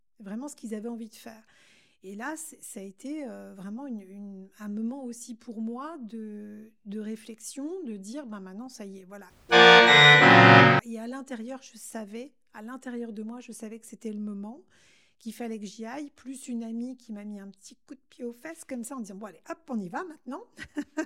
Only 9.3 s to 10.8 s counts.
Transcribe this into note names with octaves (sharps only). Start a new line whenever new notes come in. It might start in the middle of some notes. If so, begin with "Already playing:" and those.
F3 A#3 D5 F#5 G#5
D3 D4 B4 A#6
A#2 C#3 F#3 C4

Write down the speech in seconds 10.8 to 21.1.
Et à l'intérieur, je savais, à l'intérieur de moi, je savais que c'était le moment, qu'il fallait que j'y aille, plus une amie qui m'a mis un petit coup de pied aux fesses, comme ça, en disant, bon, allez, hop, on y va maintenant.